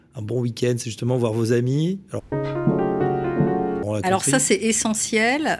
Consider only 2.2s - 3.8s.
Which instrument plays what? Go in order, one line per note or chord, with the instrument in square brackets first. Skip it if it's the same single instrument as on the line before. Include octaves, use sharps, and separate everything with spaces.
[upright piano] C#3 [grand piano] D#4
[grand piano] F4
[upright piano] F#3 A3 C#4
[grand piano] G4
[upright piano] C#3 [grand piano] F#4
[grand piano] F4
[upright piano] F#3 A3 C#4
[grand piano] F#4